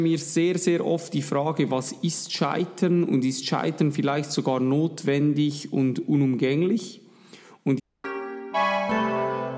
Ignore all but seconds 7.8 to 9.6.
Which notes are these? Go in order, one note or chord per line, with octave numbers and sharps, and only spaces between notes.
A#3 C#4 G4
G3 E5 G#5 B5 C#6
C3 A3 A4 B4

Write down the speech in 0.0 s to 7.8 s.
mir sehr, sehr oft die Frage, was ist Scheitern und ist Scheitern vielleicht sogar notwendig und unumgänglich? Und